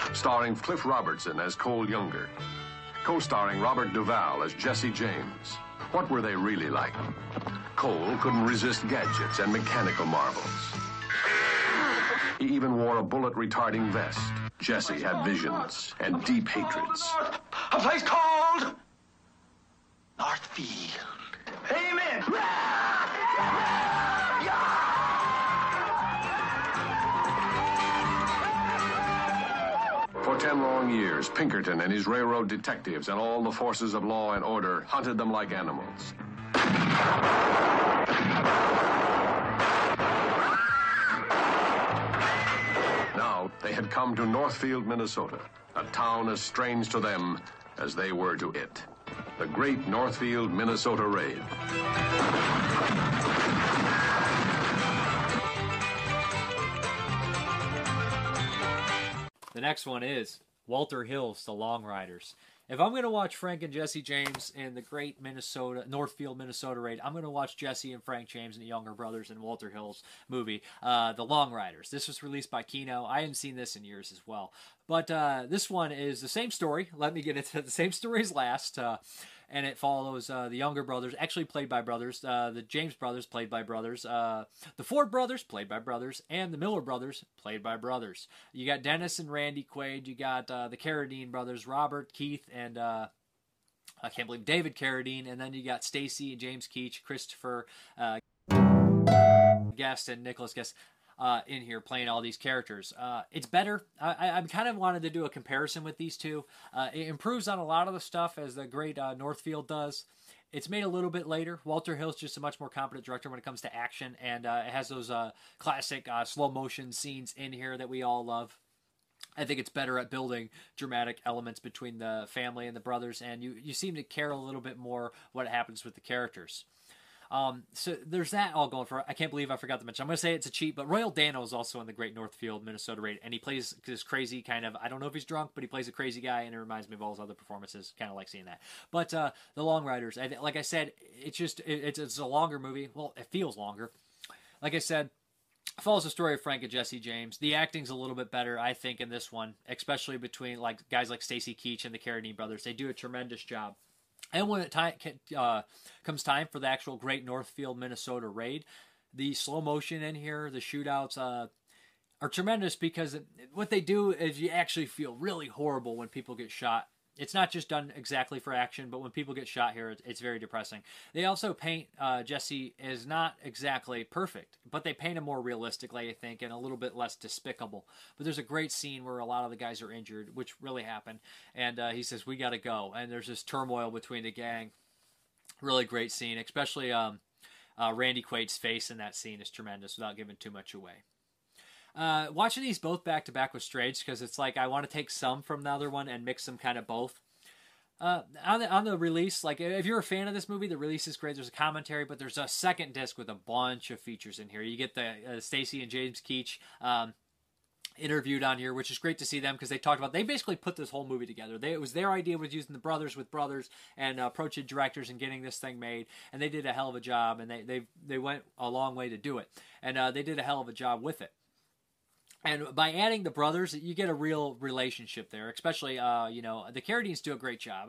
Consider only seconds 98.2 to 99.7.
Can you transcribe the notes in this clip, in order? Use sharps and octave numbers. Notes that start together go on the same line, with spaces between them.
F#2 A2 C3 E3 G3
G#2 E5 F#5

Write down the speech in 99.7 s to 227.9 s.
Guest, and Nicholas Guest. Uh, in here playing all these characters. Uh, it's better. I, I kind of wanted to do a comparison with these two. Uh, it improves on a lot of the stuff as the great Northfield does. It's made a little bit later. Walter Hill's just a much more competent director when it comes to action, and uh, it has those uh, classic slow motion scenes in here that we all love. I think it's better at building dramatic elements between the family and the brothers, and you, you seem to care a little bit more what happens with the characters. Um, so there's that all going for. I can't believe I forgot to mention. I'm going to say it's a cheat, but Royal Dano is also in the Great Northfield, Minnesota raid, and he plays this crazy kind of. I don't know if he's drunk, but he plays a crazy guy, and it reminds me of all his other performances. Kind of like seeing that. But uh, the Long Riders, like I said, it's just it, it's, it's a longer movie. Well, it feels longer. Like I said, follows the story of Frank and Jesse James. The acting's a little bit better, I think, in this one, especially between like guys like Stacy Keach and the Carradine brothers. They do a tremendous job. And when it time, uh, comes time for the actual Great Northfield, Minnesota raid, the slow motion in here, the shootouts, uh, are tremendous because what they do is you actually feel really horrible when people get shot it's not just done exactly for action, but when people get shot here, it's, it's very depressing. They also paint uh, Jesse as not exactly perfect, but they paint him more realistically, I think, and a little bit less despicable. But there's a great scene where a lot of the guys are injured, which really happened, and uh, he says, "We got to go," and there's this turmoil between the gang. Really great scene, especially um, uh, Randy Quaid's face in that scene is tremendous, without giving too much away. Uh, watching these both back to back was strange because it's like I want to take some from the other one and mix them kind of both. Uh, on the on the release, like if you're a fan of this movie, the release is great. There's a commentary, but there's a second disc with a bunch of features in here. You get the uh, Stacy and James Keach um, interviewed on here, which is great to see them because they talked about they basically put this whole movie together. They, it was their idea was using the brothers with brothers and uh, approaching directors and getting this thing made, and they did a hell of a job, and they they they went a long way to do it, and uh, they did a hell of a job with it and by adding the brothers, you get a real relationship there. Especially, uh, you know, the Carradines do a great job.